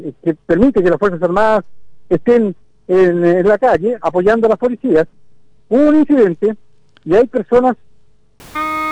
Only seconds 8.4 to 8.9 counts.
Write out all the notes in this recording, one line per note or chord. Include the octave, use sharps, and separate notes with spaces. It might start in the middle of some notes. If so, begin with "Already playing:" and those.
D#4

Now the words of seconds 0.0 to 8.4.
que permite que las Fuerzas Armadas estén en, la calle apoyando a las policías, hubo un incidente y hay personas